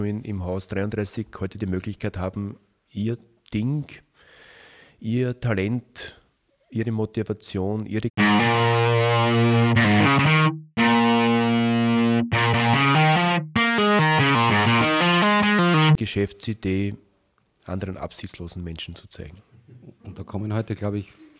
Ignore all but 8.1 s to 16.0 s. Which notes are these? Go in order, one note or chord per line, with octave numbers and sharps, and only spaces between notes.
G#2
A#2
A#2
G#2
D#3
C#3
C#3
D#3
A#2
A#2
A#2
C#3
D#3
F3
A#3
G#3
D#3
C#3
A#2
G#2
A#2
D#3
F3
G#3
G#3
F3
D#3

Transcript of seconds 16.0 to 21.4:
Geschäftsidee anderen absichtslosen Menschen zu zeigen. Und da kommen heute, glaube ich,